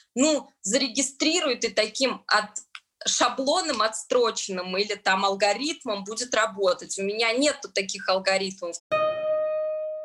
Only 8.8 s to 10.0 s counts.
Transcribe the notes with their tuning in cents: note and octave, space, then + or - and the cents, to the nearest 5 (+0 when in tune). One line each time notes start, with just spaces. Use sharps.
D#5 -5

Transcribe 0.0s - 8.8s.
ну, зарегистрирует и таким от шаблоном отстроченным или там алгоритмом будет работать. У меня нету таких алгоритмов.